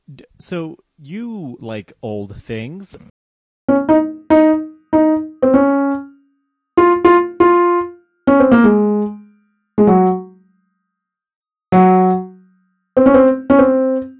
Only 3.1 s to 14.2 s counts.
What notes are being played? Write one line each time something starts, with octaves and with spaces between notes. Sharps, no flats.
C#4
D#4
D#4
D#4
C4
C#4
F4
F4
F4
C#4
C4
A#3
G#3
G#3
F#3
F#3
C4
C#4
C4
C#4
C4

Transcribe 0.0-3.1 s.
so you like old things.